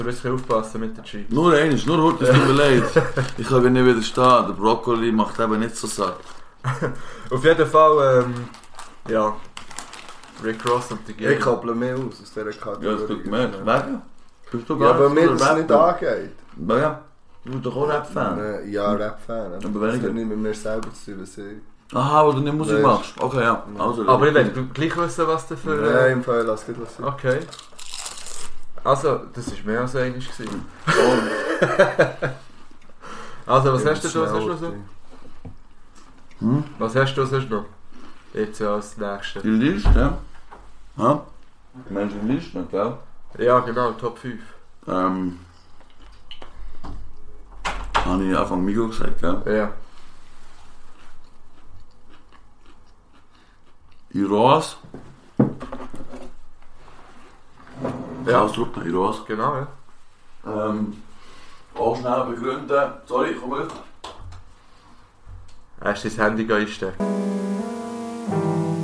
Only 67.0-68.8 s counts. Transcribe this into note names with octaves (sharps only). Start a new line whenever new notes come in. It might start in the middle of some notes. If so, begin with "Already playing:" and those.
Already playing: G3 G#3 B3 E4
A#3
G#2 D#3 E3 G3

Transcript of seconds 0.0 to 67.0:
ein bisschen aufpassen mit der Cheap. Nur eines, nur heute, es tut mir leid. Ich kann gar nicht widerstehen. Der Brokkoli macht eben nicht so satt. Auf jeden Fall, ähm, ja. Rick Ross und The Game. Ich kopple mehr aus aus dieser Kategorie. Ja, das tut mir Wegen? Bist du Ja, gar weil nicht mir das nicht angeht. Ja, du bist doch auch Rap-Fan. Ja, Rap-Fan. Aber Das weniger. hat nicht mit mir selber zu tun, was ich... Aha, wo du nicht Musik Nein. machst. Okay, ja. Also, Aber ich will gleich wissen, was du für. Nein, im Fall, lass gut was okay. Also, das war mehr als einig. gewesen. Also, was hast du da sonst noch so? Hm? Was hast du sonst noch? Jetzt ja als nächstes. Die Liste, ja? Ja? Du meinst die Liste, gell? Ja, genau, Top 5. Ähm... Habe ich Anfang Migo gesagt, gell? Ja. Iroas. Ja. Ausdruck, Iroas. Genau, ja. Ähm, auch schnell begründen. Sorry, komm mal. Hast du dein Handy einstecken?